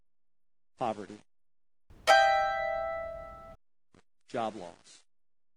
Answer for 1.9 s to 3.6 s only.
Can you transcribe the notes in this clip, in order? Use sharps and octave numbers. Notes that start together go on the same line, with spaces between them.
D#5 E5 G5